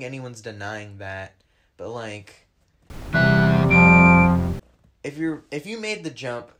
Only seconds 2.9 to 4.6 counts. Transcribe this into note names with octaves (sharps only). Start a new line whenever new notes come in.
E2 C3 E3 G3 E5 F#6
F2 F3 D7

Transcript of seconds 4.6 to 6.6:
if you're if you made the jump